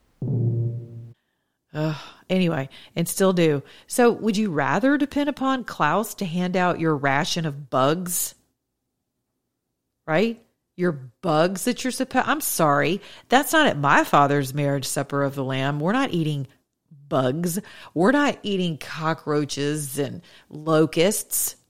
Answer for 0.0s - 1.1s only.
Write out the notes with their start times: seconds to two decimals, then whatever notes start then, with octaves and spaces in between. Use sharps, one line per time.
0.22 B2
0.28 C#3
0.33 A#2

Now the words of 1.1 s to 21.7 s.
Ugh. Anyway, and still do. So, would you rather depend upon Klaus to hand out your ration of bugs? Right? Your bugs that you're supposed. I'm sorry, that's not at my father's marriage supper of the Lamb. We're not eating bugs. We're not eating cockroaches and locusts.